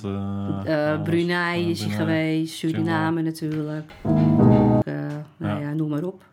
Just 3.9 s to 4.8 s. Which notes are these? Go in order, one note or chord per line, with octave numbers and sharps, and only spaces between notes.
G#2 D#3 A#3 E4
C#2 B2 G#3 D#4 F#4